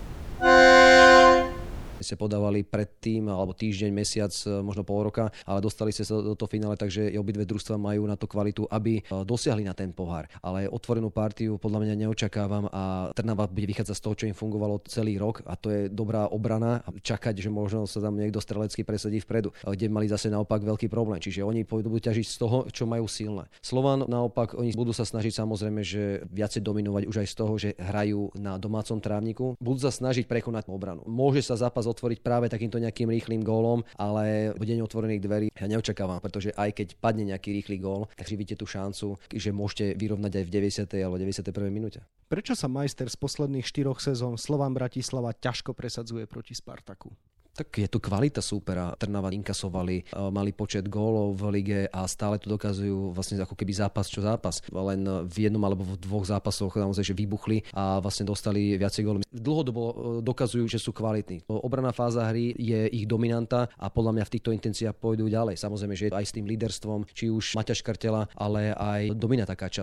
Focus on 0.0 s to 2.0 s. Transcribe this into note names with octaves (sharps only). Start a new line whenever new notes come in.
C4 F4 F#5